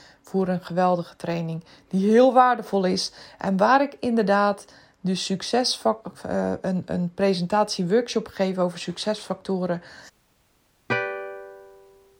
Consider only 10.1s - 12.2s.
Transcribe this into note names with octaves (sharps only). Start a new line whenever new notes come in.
G4 B4 D5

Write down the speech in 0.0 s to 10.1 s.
voor een geweldige training die heel waardevol is. En waar ik inderdaad de uh, een, een presentatie workshop geef over succesfactoren